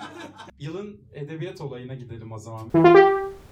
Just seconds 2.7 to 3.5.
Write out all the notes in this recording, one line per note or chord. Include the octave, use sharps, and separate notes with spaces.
E3
F4
G4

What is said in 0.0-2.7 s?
Yılın edebiyat olayına gidelim o zaman.